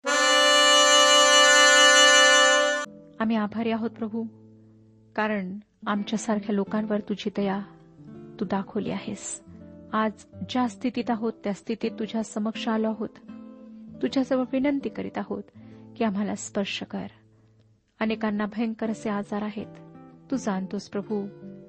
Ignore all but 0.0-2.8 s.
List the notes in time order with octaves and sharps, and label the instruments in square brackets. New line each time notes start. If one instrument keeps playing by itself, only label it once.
[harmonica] C4 D4